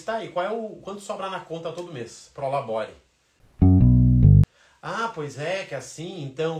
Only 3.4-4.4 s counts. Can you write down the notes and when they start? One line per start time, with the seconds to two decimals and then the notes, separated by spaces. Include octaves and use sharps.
3.62 F#2
3.81 B1
4.23 G1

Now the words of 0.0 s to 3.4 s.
Tá, e qual é o. Quanto sobra na conta todo mês? Prolabore.